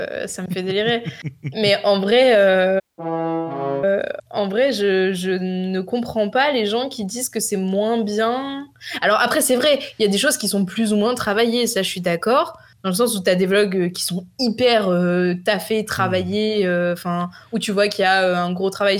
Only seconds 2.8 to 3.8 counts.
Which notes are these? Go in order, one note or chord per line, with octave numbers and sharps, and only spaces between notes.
E3
C#3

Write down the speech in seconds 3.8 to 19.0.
en vrai, je, je, ne comprends pas les gens qui disent que c'est moins bien. Alors après, c'est vrai, il y a des choses qui sont plus ou moins travaillées, ça, je suis d'accord dans le sens où tu as des vlogs euh, qui sont hyper euh, taffés, travaillés, euh, enfin où tu vois qu'il y a un gros travail